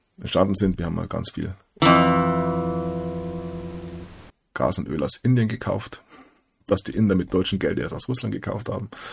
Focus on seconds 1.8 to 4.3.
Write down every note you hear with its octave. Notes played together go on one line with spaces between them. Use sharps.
F2 E3